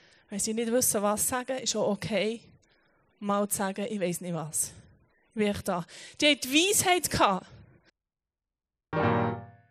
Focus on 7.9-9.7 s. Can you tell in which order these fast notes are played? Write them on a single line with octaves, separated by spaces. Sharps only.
D#3 G3 G2 A#2 F#3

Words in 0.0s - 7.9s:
wenn sie nicht wissen, was sagen, ist auch okay, mal zu sagen, ich weiß nicht was. Ich bin da. Die hatten die Weisheit gehabt,